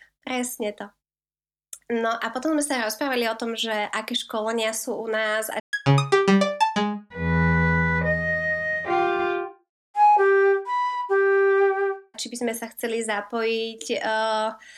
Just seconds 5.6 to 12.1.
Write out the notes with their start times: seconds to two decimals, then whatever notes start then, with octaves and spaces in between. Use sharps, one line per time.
5.73 G#6
5.86 C#3
5.98 D#6
6.12 G4
6.28 G3
6.41 D5
6.60 A5
6.76 G#3
7.15 E2 B4
8.05 D#5
8.87 F4 G4
9.96 G#5
10.18 G4
10.66 B5
11.09 G4